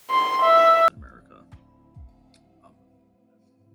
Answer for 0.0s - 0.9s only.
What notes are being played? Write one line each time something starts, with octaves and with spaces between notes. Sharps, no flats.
C6
E5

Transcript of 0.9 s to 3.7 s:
in America. Um,